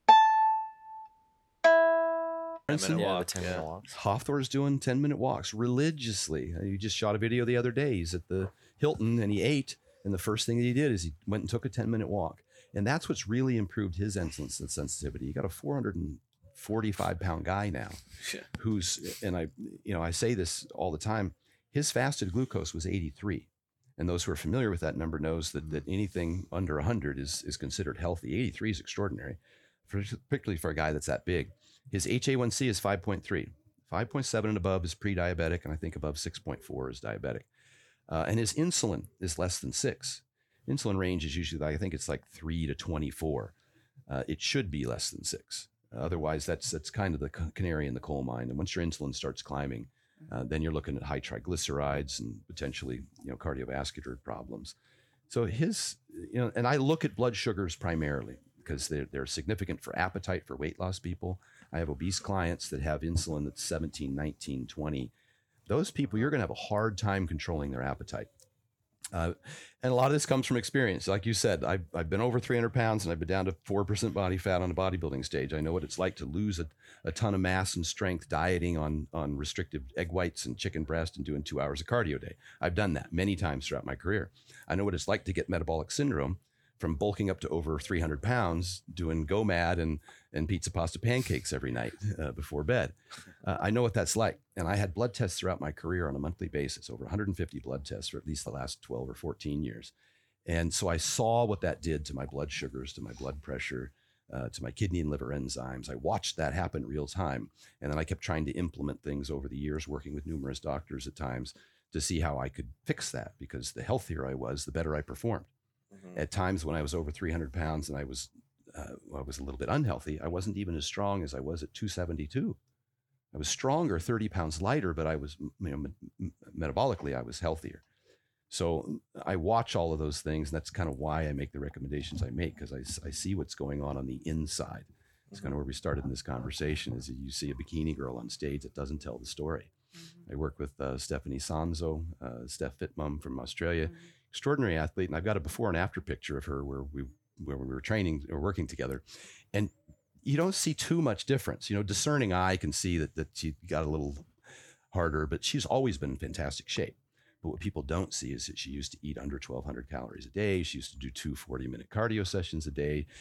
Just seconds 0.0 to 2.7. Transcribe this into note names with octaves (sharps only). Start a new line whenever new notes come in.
A5
E4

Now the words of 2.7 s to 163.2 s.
Bjornsson. 10-minute yeah, the 10 yeah. minute walks. Hafthor's doing 10 minute walks religiously. He just shot a video the other day. He's at the Hilton and he ate. And the first thing that he did is he went and took a 10 minute walk. And that's what's really improved his insulin sensitivity. He got a 445 pound guy now Yeah. who's, and I, you know, I say this all the time. His fasted glucose was 83. And those who are familiar with that number knows that, that anything under 100 is, is considered healthy. 83 is extraordinary, for, particularly for a guy that's that big. His HA1C is 5.3. 5.7 and above is pre-diabetic, and I think above 6.4 is diabetic. Uh, and his insulin is less than six. Insulin range is usually, I think it's like three to 24. Uh, it should be less than six. otherwise, that's that's kind of the canary in the coal mine. And once your insulin starts climbing, uh, then you're looking at high triglycerides and potentially, you know, cardiovascular problems. So his, you know, and I look at blood sugars primarily because they're, they're significant for appetite for weight loss people. I have obese clients that have insulin that's 17, 19, 20. Those people, you're going to have a hard time controlling their appetite. Uh, and a lot of this comes from experience. Like you said, I've, I've been over 300 pounds and I've been down to 4% body fat on a bodybuilding stage. I know what it's like to lose a, a ton of mass and strength dieting on, on restricted egg whites and chicken breast and doing two hours of cardio a day. I've done that many times throughout my career. I know what it's like to get metabolic syndrome from bulking up to over 300 pounds, doing GOMAD and, and pizza pasta pancakes every night uh, before bed. Uh, I know what that's like. And I had blood tests throughout my career on a monthly basis, over 150 blood tests for at least the last 12 or 14 years. And so I saw what that did to my blood sugars, to my blood pressure, uh, to my kidney and liver enzymes. I watched that happen real time. And then I kept trying to implement things over the years, working with numerous doctors at times to see how I could fix that because the healthier I was, the better I performed. Mhm. At times when I was over 300 pounds and I was uh, I was a little bit unhealthy, I wasn't even as strong as I was at 272. I was stronger, 30 pounds lighter, but I was you know me- metabolically I was healthier. So I watch all of those things, and that's kind of why I make the recommendations I make because I see what's going on on the inside. It's kind of where we started in this conversation. Is that you see a bikini girl on stage that doesn't tell the story. I work with uh, Stephanie Sanzo, uh, Steph Fitmum from Australia, extraordinary athlete, and I've got a before and after picture of her where we where we were training or working together, and you don't see too much difference. You know, discerning eye can see that that she got a little harder, but she's always been in fantastic shape. But what people don't see is that she used to eat under 1,200 calories a day. She used to do two 40 minute cardio sessions a day.